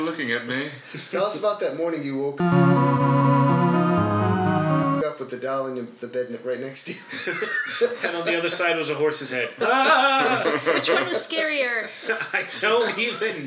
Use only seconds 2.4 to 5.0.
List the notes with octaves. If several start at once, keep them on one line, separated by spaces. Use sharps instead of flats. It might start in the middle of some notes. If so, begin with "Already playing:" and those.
Already playing: F3
C#3
B3
C#3
B3
F3
D#4
G#2
F#3
D#3
C#4